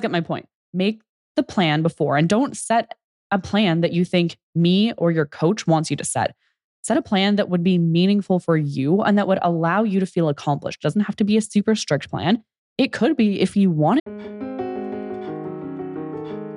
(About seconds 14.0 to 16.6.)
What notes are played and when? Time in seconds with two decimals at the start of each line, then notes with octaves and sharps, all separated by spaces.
14.06 G#3
14.24 G#3
14.41 C4
14.59 F#4
14.75 G#3
14.92 G#3
15.10 F#4
15.27 D#3
15.45 F#3
15.61 C#4
15.79 F#4
15.96 D#3
16.13 A4
16.30 G#3